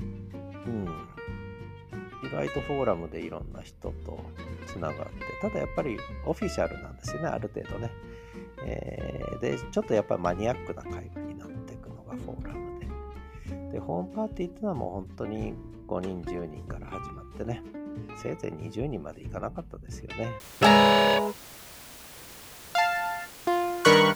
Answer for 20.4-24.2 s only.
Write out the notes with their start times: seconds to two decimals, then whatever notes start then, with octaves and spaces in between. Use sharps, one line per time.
20.63 G#3 A#4 B4 C#5 D5 E5 G#5 A#5
22.75 F5 A5
23.47 F4
23.85 G2 D#3 A#4 B5 C#6 F#6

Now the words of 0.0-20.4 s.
うん、意外とフォーラムでいろんな人とつながって、ただやっぱりオフィシャルなんですよね、ある程度ね。えー、で、ちょっとやっぱりマニアックな会話になっていくのがフォーラムで。で、ホームパーティーっていうのはもう本当に 5人、10人から始まってね、せいぜい20人までいかなかったですよね。